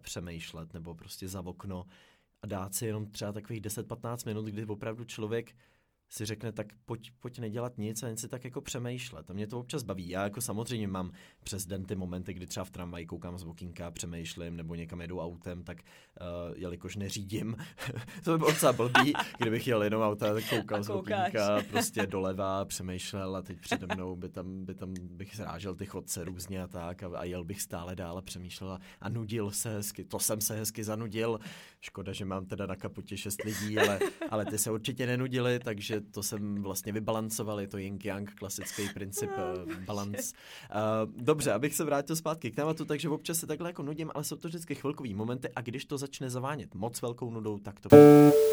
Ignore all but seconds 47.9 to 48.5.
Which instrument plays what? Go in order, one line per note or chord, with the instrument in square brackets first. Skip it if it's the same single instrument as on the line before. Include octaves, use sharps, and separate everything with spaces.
[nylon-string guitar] D3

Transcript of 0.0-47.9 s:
přemýšlet nebo prostě za okno a dát si jenom třeba takových 10-15 minut, kdy opravdu člověk si řekne, tak pojď, pojď nedělat nic a jen si tak jako přemýšlet. A mě to občas baví. Já jako samozřejmě mám přes den ty momenty, kdy třeba v tramvaji koukám z okýnka, přemýšlím, nebo někam jedu autem, tak uh, jelikož neřídím, to by bylo docela blbý, kdybych jel jenom auta, tak koukal z okýnka, prostě doleva, přemýšlel a teď přede mnou by tam, by tam bych zrážel ty chodce různě a tak a, a jel bych stále dál a přemýšlel a, a nudil se hezky. To jsem se hezky zanudil. Škoda, že mám teda na kaputě šest lidí, ale, ale ty se určitě nenudili, takže to jsem vlastně vybalancoval, je to yin yang, klasický princip uh, balance. Uh, dobře, abych se vrátil zpátky k tématu, takže občas se takhle jako nudím, ale jsou to vždycky chvilkový momenty a když to začne zavánět moc velkou nudou, tak to